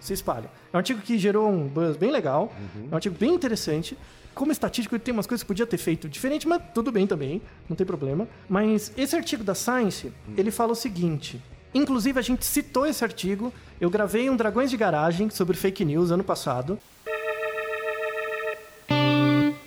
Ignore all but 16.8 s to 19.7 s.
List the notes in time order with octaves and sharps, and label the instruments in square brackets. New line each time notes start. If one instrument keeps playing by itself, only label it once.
[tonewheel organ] A4 D#5
[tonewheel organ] C3 D6 [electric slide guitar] D4